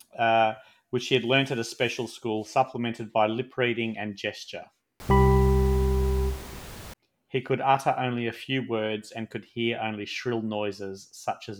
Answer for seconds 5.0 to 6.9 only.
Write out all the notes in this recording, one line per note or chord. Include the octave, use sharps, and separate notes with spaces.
C2 G4 B5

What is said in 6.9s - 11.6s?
He could utter only a few words and could hear only shrill noises, such as